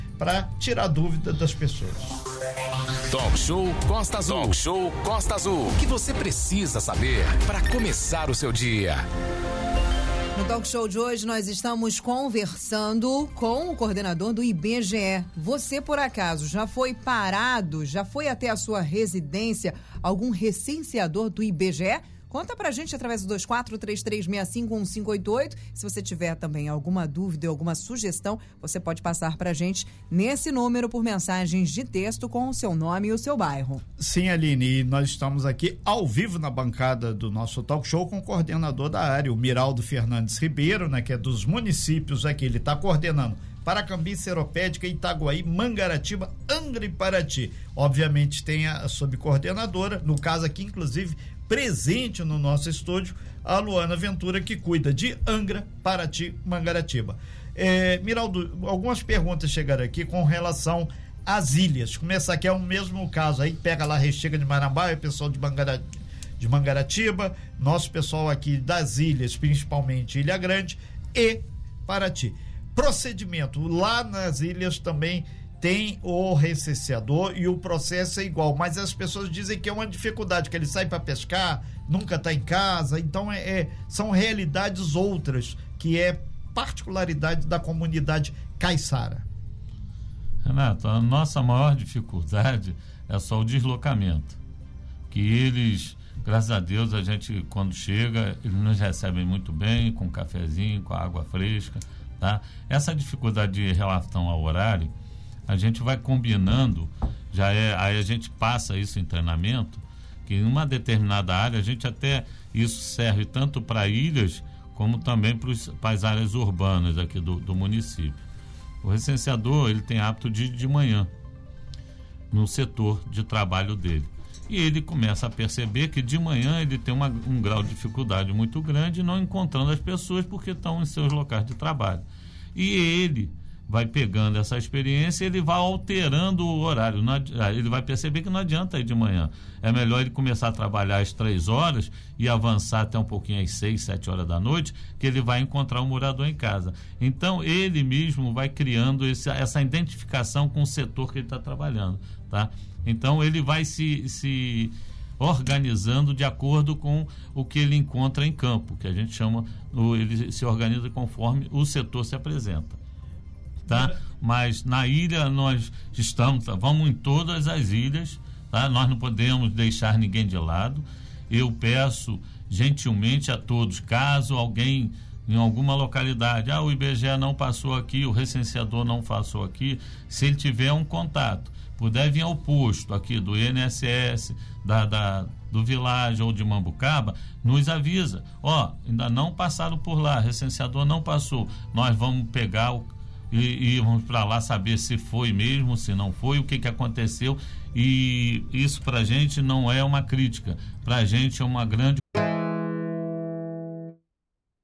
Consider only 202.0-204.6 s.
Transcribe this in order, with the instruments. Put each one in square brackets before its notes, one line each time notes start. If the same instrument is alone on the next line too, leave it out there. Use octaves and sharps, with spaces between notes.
[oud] E3 G#3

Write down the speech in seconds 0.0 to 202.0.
para tirar dúvida das pessoas. Talk Show Costa Azul. Talk Show Costa Azul. O que você precisa saber para começar o seu dia? No talk show de hoje, nós estamos conversando com o coordenador do IBGE. Você, por acaso, já foi parado, já foi até a sua residência algum recenseador do IBGE? Conta pra gente através do 2433651588. Se você tiver também alguma dúvida alguma sugestão, você pode passar pra gente nesse número por mensagens de texto com o seu nome e o seu bairro. Sim, Aline, e nós estamos aqui ao vivo na bancada do nosso talk show com o coordenador da área, o Miraldo Fernandes Ribeiro, né, que é dos municípios aqui, ele está coordenando Paracambi, Seropédica, Itaguaí, Mangaratiba, Angra e Paraty. Obviamente tem a subcoordenadora, no caso aqui, inclusive, presente no nosso estúdio, a Luana Ventura, que cuida de Angra, Paraty, Mangaratiba. É, Miraldo, algumas perguntas chegaram aqui com relação às ilhas. Começar aqui é o mesmo caso, aí pega lá a Rechega de Marambá, o pessoal de de Mangaratiba, nosso pessoal aqui das ilhas, principalmente Ilha Grande e Paraty. Procedimento, lá nas ilhas também tem o recenseador e o processo é igual, mas as pessoas dizem que é uma dificuldade, que ele sai para pescar, nunca está em casa, então é, é, são realidades outras, que é particularidade da comunidade caiçara. Renato, a nossa maior dificuldade é só o deslocamento, que eles, graças a Deus, a gente quando chega, eles nos recebem muito bem, com cafezinho, com água fresca, tá? Essa dificuldade de relação ao horário, a gente vai combinando, já é, aí a gente passa isso em treinamento, que em uma determinada área a gente até isso serve tanto para ilhas como também para as áreas urbanas aqui do, do município. O recenseador ele tem hábito de de manhã no setor de trabalho dele. E ele começa a perceber que de manhã ele tem uma, um grau de dificuldade muito grande não encontrando as pessoas porque estão em seus locais de trabalho. E ele vai pegando essa experiência ele vai alterando o horário. Ah, ele vai perceber que não adianta ir de manhã. É melhor ele começar a trabalhar às três horas e avançar até um pouquinho às seis, sete horas da noite, que ele vai encontrar o um morador em casa. Então, ele mesmo vai criando esse, essa identificação com o setor que ele está trabalhando. Tá? Então, ele vai se, se organizando de acordo com o que ele encontra em campo, que a gente chama, ele se organiza conforme o setor se apresenta. Tá? Mas na ilha nós estamos, tá? vamos em todas as ilhas, tá? nós não podemos deixar ninguém de lado. Eu peço gentilmente a todos, caso alguém em alguma localidade, ah, o IBGE não passou aqui, o recenseador não passou aqui, se ele tiver um contato, puder vir ao posto aqui do INSS, da, da do Vilage ou de Mambucaba, nos avisa. Ó, ainda não passaram por lá, recenseador não passou. Nós vamos pegar o, e, e vamos para lá saber se foi mesmo, se não foi, o que, que aconteceu. E isso para a gente não é uma crítica, para a gente é uma grande